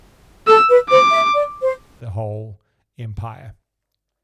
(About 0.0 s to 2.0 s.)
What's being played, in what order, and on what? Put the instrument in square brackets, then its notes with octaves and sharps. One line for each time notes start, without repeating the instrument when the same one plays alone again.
[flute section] A4 [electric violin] E6
[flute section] B4
[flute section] C5 [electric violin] D6
[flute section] E5
D5
C5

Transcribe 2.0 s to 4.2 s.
the whole empire.